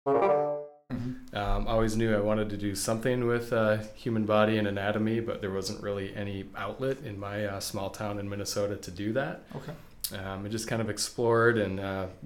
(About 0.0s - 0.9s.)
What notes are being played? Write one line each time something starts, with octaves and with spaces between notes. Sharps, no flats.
C#3
A#2
G3
D3